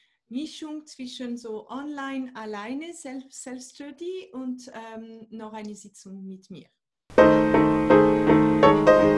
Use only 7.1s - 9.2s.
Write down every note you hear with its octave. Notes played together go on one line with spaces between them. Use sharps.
D#3 A3 C5 D#5
D#3 A3
D#3 A3 G#4 C5
D#3 A3
D#3 G#3 A4 C#5
C5 D#5
D#3 G#3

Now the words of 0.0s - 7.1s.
Mischung zwischen so online alleine, Self-Study und ähm, noch eine Sitzung mit mir.